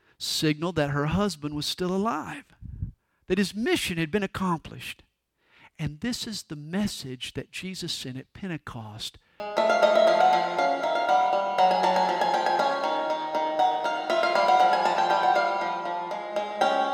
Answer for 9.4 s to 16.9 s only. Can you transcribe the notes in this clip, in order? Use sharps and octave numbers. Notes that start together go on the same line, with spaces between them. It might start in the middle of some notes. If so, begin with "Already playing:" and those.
Already playing: G#3
A3 E5
F5
A3 D#5
E5
F3 F5
F#5
F3 F5
C#4 F5
D#3 E5
F5
G3 F#5
G3
F#3 F#5
G#5
F#3 A5
G#5
F3
G#5
F3 G5
G#5
C#4 G#5
D#3
D#3
D#3
D#3 F#5
D#3 F5
F4 E5
F5
G3 F5
F#5
F3 F#5
G#5
F3 A5
G5
G3 G5
F#5
G3 F5
F3
F3
G#3
G#3
C#4 G5